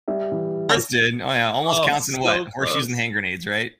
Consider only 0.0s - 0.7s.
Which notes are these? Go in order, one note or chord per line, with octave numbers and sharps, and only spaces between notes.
G3 E5
E3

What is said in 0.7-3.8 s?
almost did. Oh yeah, almost oh, counts in so what close. horseshoes and hand grenades, right?